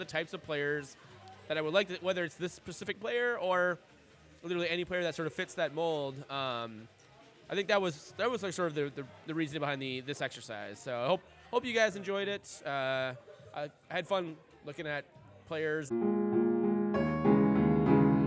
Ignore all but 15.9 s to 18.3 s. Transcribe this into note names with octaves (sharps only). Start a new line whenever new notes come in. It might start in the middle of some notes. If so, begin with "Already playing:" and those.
Already playing: A#2
G#3
A#2
G#3
D#2 C#5
C#3 E3 G#3
D#2
C#3 E3 G#3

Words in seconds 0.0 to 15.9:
the types of players that I would like, to, whether it's this specific player or literally any player that sort of fits that mold. Um, I think that was that was like sort of the, the, the reason behind the this exercise. So I hope hope you guys enjoyed it. Uh, I had fun looking at players